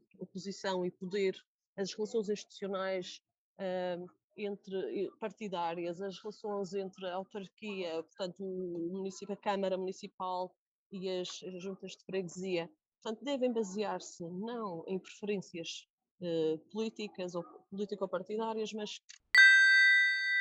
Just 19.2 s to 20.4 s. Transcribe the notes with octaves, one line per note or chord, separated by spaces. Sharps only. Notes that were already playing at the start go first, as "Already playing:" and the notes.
G6 B6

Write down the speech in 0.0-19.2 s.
oposição e poder, as relações institucionais entre partidárias, as relações entre a autarquia, portanto o município, a Câmara Municipal e as, as juntas de freguesia, portanto devem basear-se não em preferências eh, políticas ou político-partidárias, mas